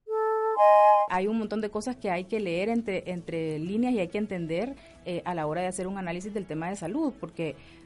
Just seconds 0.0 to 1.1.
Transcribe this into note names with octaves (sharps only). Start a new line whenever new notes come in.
A4
D#5 G#5 C6